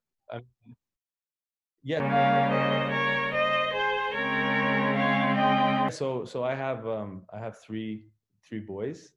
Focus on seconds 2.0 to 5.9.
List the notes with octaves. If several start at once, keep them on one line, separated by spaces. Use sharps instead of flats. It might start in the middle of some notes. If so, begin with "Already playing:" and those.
Already playing: C#3 G3 A#3
C#5 F5
C5 D#5
A#4 C#5
C5 D#5
G#4 C5
C#3 G#3 C4 A#4 C#5
C#5 F5
D#5 G5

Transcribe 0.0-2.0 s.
I'm, yeah.